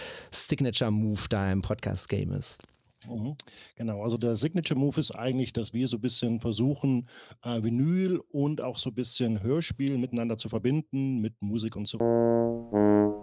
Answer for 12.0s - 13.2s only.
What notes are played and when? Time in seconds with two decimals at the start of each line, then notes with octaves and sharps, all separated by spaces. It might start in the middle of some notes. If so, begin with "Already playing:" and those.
Already playing: A#2
12.73 G#2